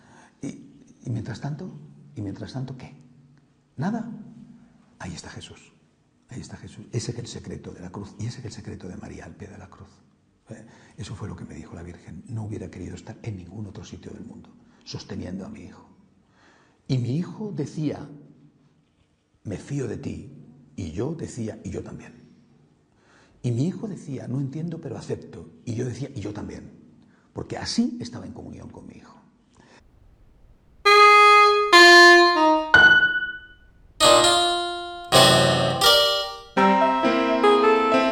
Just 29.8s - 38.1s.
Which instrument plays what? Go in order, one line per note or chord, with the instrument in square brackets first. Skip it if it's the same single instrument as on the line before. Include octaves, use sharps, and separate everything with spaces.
[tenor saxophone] G#4
F4
D#4
[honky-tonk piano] F#6
[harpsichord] A#2 D4 D#4
F4
A1 F#2 C3 C4 F#4 G4
G4 A#4 D5
[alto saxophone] G3 [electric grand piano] C4 A#5 E6
[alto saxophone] E5
[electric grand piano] A#3 C4 E4
[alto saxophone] G#4
A4
[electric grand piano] C4 E5